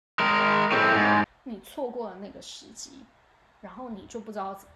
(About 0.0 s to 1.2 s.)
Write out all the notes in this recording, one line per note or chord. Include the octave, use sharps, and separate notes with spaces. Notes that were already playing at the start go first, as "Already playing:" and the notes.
G#3 A#4
A2 C4
G#2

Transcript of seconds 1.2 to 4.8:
你错过了那个时机，然后你就不知道，